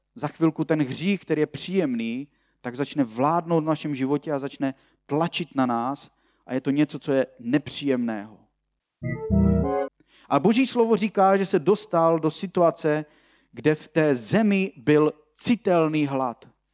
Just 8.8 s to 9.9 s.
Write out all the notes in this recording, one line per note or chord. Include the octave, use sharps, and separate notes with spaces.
C2 A#2 E3 D#5 B6 C7
A4
D#2 A2 E3 G3 A#4 E5
C#4 G#4 C5 C#5 F#5 C6